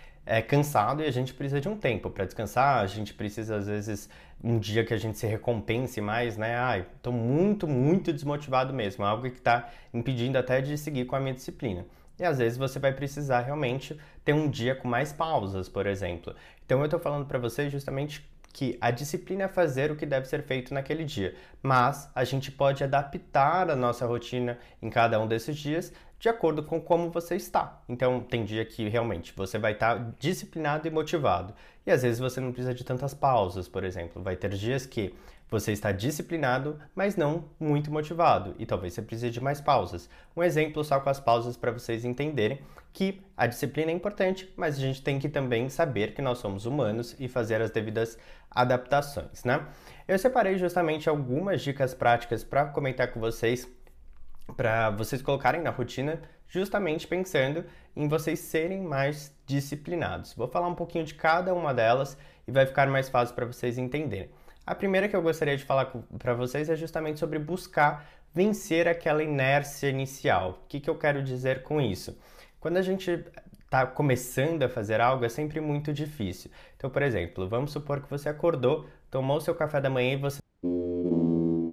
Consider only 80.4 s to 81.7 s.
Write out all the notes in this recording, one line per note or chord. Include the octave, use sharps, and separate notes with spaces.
F2
F2
E2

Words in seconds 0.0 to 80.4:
é, cansado e a gente precisa de um tempo para descansar, a gente precisa às vezes um dia que a gente se recompense mais, né? Ai, estou muito, muito desmotivado mesmo, algo que está impedindo até de seguir com a minha disciplina. E às vezes você vai precisar realmente ter um dia com mais pausas, por exemplo. Então eu estou falando para vocês justamente que a disciplina é fazer o que deve ser feito naquele dia, mas a gente pode adaptar a nossa rotina em cada um desses dias de acordo com como você está. Então, tem dia que realmente você vai estar disciplinado e motivado, e às vezes você não precisa de tantas pausas, por exemplo. Vai ter dias que você está disciplinado, mas não muito motivado, e talvez você precise de mais pausas. Um exemplo só com as pausas para vocês entenderem que a disciplina é importante, mas a gente tem que também saber que nós somos humanos e fazer as devidas adaptações, né? Eu separei justamente algumas dicas práticas para comentar com vocês para vocês colocarem na rotina, justamente pensando em vocês serem mais disciplinados. Vou falar um pouquinho de cada uma delas e vai ficar mais fácil para vocês entenderem. A primeira que eu gostaria de falar para vocês é justamente sobre buscar vencer aquela inércia inicial. O que, que eu quero dizer com isso? Quando a gente está começando a fazer algo, é sempre muito difícil. Então, por exemplo, vamos supor que você acordou, tomou seu café da manhã e você